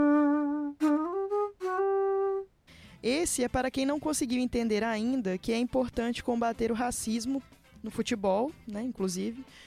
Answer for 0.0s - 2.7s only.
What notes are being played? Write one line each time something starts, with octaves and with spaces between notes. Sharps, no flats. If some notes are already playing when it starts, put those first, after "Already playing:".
Already playing: D4
D#4
D4
D#4
F4
G4
G#4
F#4
G4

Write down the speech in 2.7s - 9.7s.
Esse é para quem não conseguiu entender ainda que é importante combater o racismo no futebol, né, inclusive,